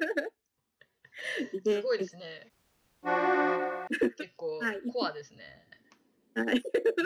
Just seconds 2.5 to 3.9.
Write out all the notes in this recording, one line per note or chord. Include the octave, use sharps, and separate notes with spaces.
F3 D4 F#4